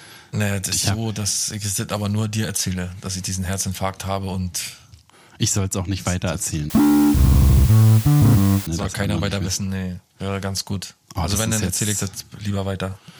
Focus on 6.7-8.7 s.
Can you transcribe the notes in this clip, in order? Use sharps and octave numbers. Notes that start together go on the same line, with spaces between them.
A3 C#4 D4
D#1 C2
A2
D3
A2 C#3
G2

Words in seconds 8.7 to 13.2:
Ne? soll Das keiner weiter wissen. Nee, wäre ganz gut. Oh, also das wenn, dann erzähle ich das lieber weiter.